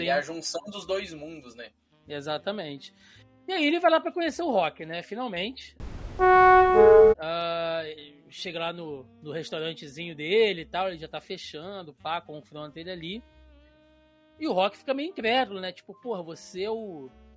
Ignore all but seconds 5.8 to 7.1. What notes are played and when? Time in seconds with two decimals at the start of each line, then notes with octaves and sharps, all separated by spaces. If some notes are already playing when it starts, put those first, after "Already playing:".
6.20 F#4
6.75 G#3 A4